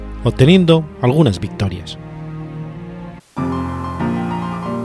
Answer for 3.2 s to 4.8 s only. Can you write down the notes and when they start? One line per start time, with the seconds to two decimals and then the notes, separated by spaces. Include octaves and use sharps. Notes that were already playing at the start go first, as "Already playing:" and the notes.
3.37 F1 F2 C3 D6
3.52 C6
3.68 C6
3.84 C6
4.00 A#1 A#2 F3 A#5
4.16 G5
4.31 A#5
4.42 C6
4.52 D6
4.63 A#2 G3 C6